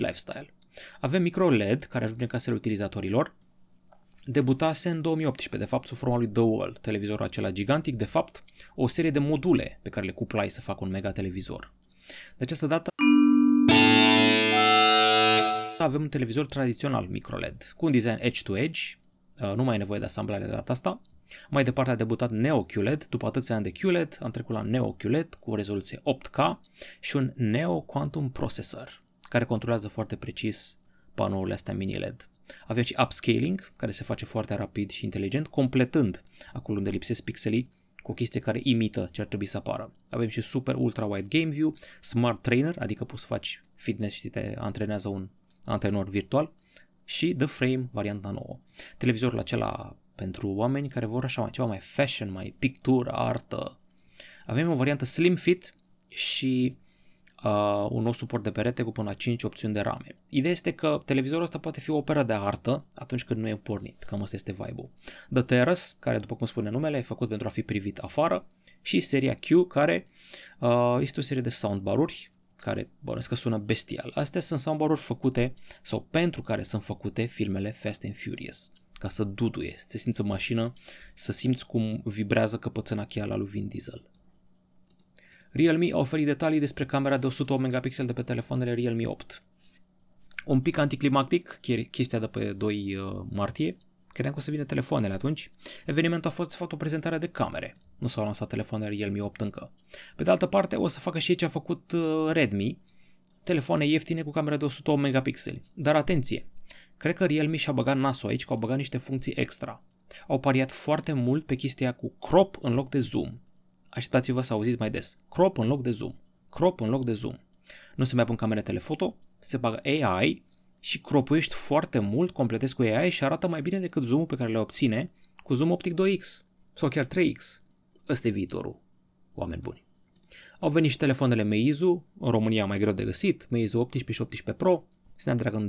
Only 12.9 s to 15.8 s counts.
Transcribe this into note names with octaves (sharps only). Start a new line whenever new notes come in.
B3 D4
E4 A4
F#5 E6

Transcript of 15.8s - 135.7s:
avem un televizor tradițional microLED, cu un design edge-to-edge, uh, nu mai e nevoie de asamblare de data asta. Mai departe a debutat Neo QLED, după atâția ani de QLED am trecut la Neo QLED cu o rezoluție 8K și un Neo Quantum Processor, care controlează foarte precis panourile astea mini LED. Avem și upscaling, care se face foarte rapid și inteligent, completând acolo unde lipsesc pixelii cu o chestie care imită ce ar trebui să apară. Avem și super ultra wide game view, smart trainer, adică poți să faci fitness și te antrenează un antrenor virtual și The Frame, varianta nouă. Televizorul acela pentru oameni care vor așa ceva mai fashion, mai pictură, artă. Avem o variantă slim fit și uh, un nou suport de perete cu până la 5 opțiuni de rame. Ideea este că televizorul ăsta poate fi o operă de artă atunci când nu e pornit, cam asta este vibe-ul. The Terrace, care după cum spune numele, e făcut pentru a fi privit afară, și seria Q, care uh, este o serie de soundbar-uri care bănesc că sună bestial. Astea sunt soundbar-uri făcute sau pentru care sunt făcute filmele Fast and Furious ca să duduie, să simți în mașină, să simți cum vibrează căpățâna cheia la lui Vin Diesel. Realme a oferit detalii despre camera de 108 megapixel de pe telefoanele Realme 8. Un pic anticlimactic, chestia de pe 2 uh, martie, credeam că o să vină telefoanele atunci. Evenimentul a fost de fapt o prezentare de camere. Nu s-au lansat telefoanele Realme 8 încă. Pe de altă parte, o să facă și ce a făcut uh, Redmi, telefoane ieftine cu camera de 108 megapixeli. Dar atenție, cred că Realme și-a băgat nasul aici, că au băgat niște funcții extra. Au pariat foarte mult pe chestia cu crop în loc de zoom așteptați-vă să auziți mai des. Crop în loc de zoom. Crop în loc de zoom. Nu se mai pun camere telefoto, se bagă AI și cropuiești foarte mult, completezi cu AI și arată mai bine decât zoom pe care le obține cu zoom optic 2X sau chiar 3X. Ăsta e viitorul, oameni buni. Au venit și telefoanele Meizu, în România mai greu de găsit, Meizu 18 și 18 Pro, Snapdragon